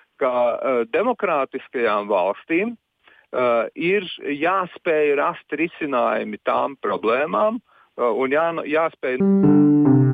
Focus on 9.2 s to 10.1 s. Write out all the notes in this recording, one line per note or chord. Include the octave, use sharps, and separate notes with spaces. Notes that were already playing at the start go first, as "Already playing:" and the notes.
Already playing: G3
D3
C3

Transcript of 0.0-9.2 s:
ka uh, demokrātiskajām valstīm uh, ir jāspēj rast risinājumi tām problēmām, Uh, un jā, jāspēj